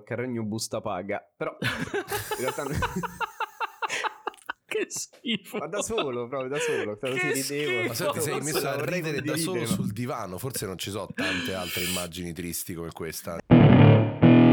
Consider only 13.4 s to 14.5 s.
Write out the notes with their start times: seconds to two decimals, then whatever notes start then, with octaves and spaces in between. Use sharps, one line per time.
13.51 B2 E3
13.60 A2 D3
13.69 G2 B2
13.78 A2 D3
14.22 B2 E3